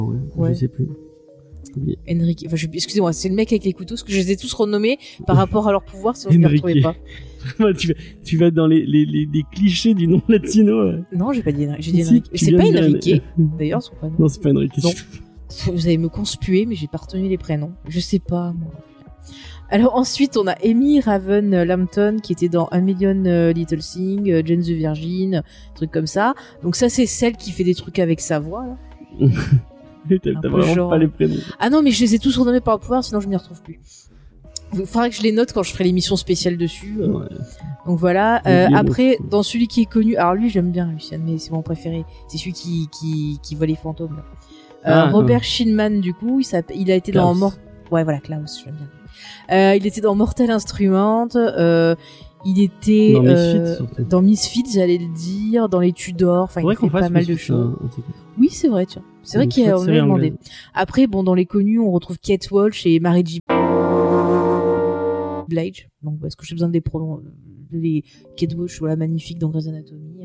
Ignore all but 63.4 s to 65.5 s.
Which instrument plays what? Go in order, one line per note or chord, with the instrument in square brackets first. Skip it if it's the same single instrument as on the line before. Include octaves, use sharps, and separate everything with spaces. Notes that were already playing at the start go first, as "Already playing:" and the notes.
[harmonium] F#2 D4 [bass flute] F3 [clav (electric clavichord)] C4 E4 D5 [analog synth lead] A#4